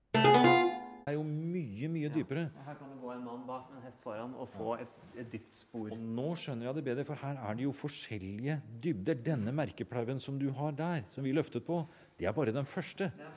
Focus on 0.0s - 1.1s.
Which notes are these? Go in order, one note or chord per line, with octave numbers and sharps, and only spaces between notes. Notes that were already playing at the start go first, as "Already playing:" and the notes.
A3
G#4
B3
F4